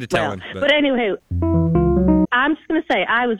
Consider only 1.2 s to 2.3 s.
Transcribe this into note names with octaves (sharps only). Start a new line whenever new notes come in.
F2
E4
E3
C#2 F4
F#3
D#4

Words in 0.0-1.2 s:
to tell Well, him. but, anyway,